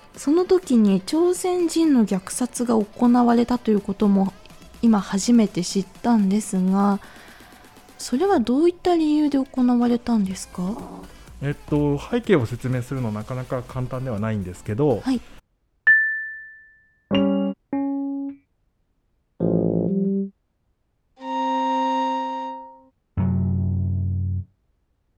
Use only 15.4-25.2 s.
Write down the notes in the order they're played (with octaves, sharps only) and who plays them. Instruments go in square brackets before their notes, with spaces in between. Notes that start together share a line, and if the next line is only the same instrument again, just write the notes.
[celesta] A6
[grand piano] G3 C#4 F7
[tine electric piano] C#4
[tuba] A1 [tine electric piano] F3
[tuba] G3
[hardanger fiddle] C4 A#5
[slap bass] F#2 C3 F#3